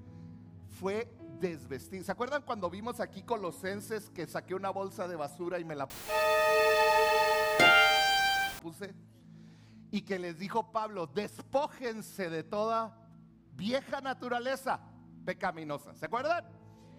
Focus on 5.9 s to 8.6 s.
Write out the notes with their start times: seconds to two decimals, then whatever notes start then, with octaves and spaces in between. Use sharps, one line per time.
6.09 A4 D#5 A5
7.60 F5 G5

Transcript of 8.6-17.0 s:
puse? Y que les dijo Pablo, despójense de toda vieja naturaleza pecaminosa. ¿Se acuerdan?